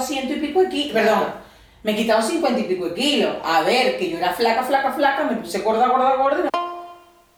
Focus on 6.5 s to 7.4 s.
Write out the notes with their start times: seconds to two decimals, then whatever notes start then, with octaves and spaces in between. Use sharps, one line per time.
6.54 F4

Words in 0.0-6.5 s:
ciento y pico aquí, perdón, Me he quitado 50 y pico de kilos. A ver, que yo era flaca, flaca, flaca, me puse gorda, gorda, gorda y me